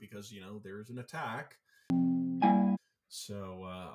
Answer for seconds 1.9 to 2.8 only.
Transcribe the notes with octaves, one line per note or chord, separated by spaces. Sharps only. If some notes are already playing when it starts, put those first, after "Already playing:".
Already playing: C3 F3 C4
G2 G3 A#3 E4 G#5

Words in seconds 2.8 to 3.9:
So uh,